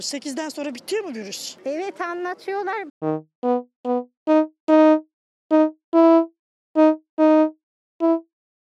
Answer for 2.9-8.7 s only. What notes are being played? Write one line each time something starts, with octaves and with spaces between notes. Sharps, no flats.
D#3
B3
B3
D#4
D#4
D#4
E4
D#4
D#4
E4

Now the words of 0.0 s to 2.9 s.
8'den sonra bitiyor mu virüs? Evet anlatıyorlar.